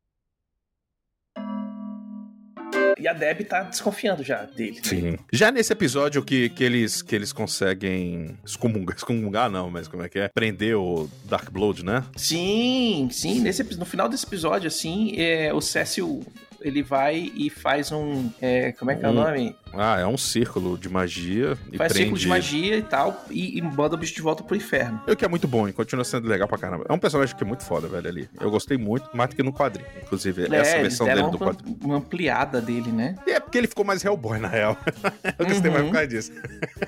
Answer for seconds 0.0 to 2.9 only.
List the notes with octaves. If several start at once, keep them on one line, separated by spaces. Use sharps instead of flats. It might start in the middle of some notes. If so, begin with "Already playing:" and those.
G#3 B3 D#5
A#3 C#4 E4
C4 D#4 G4 C5 D5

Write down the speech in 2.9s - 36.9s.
E a Deb tá desconfiando já dele. Sim. Já nesse episódio que, que, eles, que eles conseguem excomungar, excomungar não, mas como é que é? Prender o Dark Blood, né? Sim, sim. Nesse, no final desse episódio, assim, é, o Cécio ele vai e faz um. É, como é que é o nome? Ah, é um círculo de magia. Faz prende... círculo de magia e tal, e, e manda o bicho de volta pro inferno. O que é muito bom e continua sendo legal pra caramba. É um personagem que é muito foda, velho, ali. Eu gostei muito, mais do que no quadrinho. Inclusive, é, essa versão dele do quadrinho. Uma ampliada dele, né? E é porque ele ficou mais Hellboy, na real. Eu gostei uhum. mais por causa disso.